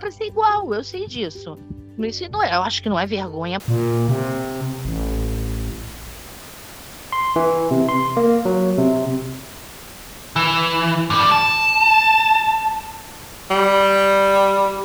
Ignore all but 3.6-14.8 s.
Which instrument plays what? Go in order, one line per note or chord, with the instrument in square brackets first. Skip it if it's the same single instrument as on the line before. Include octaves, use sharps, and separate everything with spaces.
[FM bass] A#2
C3
A1
[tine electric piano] C6
E3
C3
C6
A#3
F#3
C3
[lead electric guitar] E3
G2 G3
A5
[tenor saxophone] G3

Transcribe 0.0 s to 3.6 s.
para ser igual, eu sei disso. Isso não é, eu acho que não é vergonha